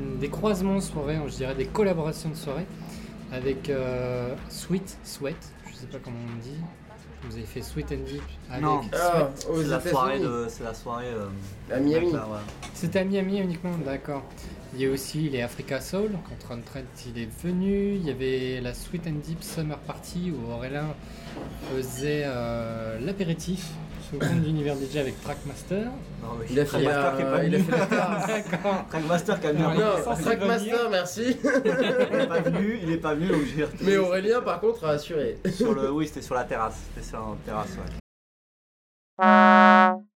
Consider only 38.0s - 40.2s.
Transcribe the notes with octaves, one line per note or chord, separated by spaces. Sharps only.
F#3 G#3